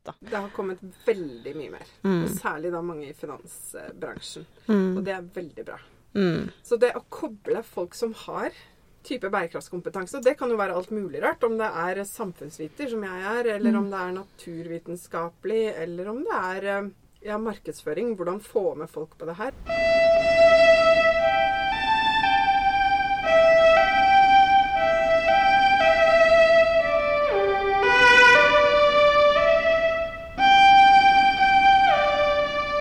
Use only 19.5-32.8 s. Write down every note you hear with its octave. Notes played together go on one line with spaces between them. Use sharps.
E5
E5
G5
A5
G5
E5
G5
E5
G5
E5
D5
G4
B4
D5
E5
G5
G5
D5
D5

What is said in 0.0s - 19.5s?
da. Det har kommet veldig mye mer. Mm. Og særlig da mange i finansbransjen. Mm. Og det er veldig bra. Mm. Så det å koble folk som har type bærekraftskompetanse, og det kan jo være alt mulig rart, om det er samfunnsviter, som jeg er, eller Mm. om det er naturvitenskapelig, eller om det er eh, ja, markedsføring, hvordan få med folk på det her.